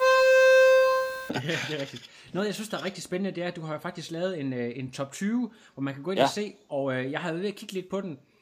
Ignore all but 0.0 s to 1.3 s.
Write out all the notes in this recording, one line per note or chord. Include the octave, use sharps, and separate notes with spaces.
C5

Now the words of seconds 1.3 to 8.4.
det er rigtigt. Noget, jeg synes, der er rigtig spændende, det er, at du har faktisk lavet en, øh, en top 20, hvor man kan gå ind ja. Ja. og se, og øh, jeg har været ved at kigge lidt på den,